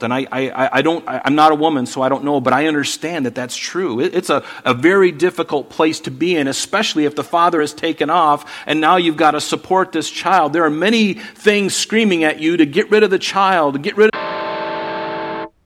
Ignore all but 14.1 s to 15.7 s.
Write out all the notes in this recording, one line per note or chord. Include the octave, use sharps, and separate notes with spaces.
E4 G4 A4 C5 D5 D#5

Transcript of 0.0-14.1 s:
And I, I, I don't, I'm not a woman, so I don't know, but I understand that that's true. It, it's a, a very difficult place to be in, especially if the father is taken off and now you've got to support this child. There are many things screaming at you to get rid of the child, get rid